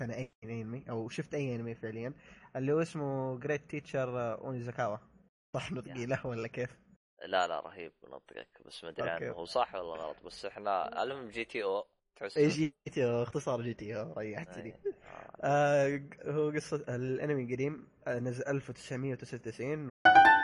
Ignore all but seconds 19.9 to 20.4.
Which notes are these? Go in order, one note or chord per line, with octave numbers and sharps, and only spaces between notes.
F#5 F#6
G5 G6
A5 A6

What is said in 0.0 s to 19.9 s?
عن أي أنمي أو شفت أي أنمي فعليا اللي هو اسمه Great Teacher Onizuka صح ثقيله ولا كيف؟ لا لا رهيب نطقك بس ما أدري. عنه. هو صح ولا غلط؟ بس إحنا المهم GTO تحس؟ اي G TO اختصار GTO ريحتني. آه. آه هو قصة الأنمي قديم آه، نزل 1999